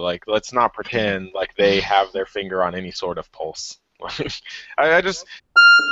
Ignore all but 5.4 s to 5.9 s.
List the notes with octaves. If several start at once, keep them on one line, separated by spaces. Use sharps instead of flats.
F6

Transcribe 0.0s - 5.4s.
Like, let's not pretend like they have their finger on any sort of pulse. I, I just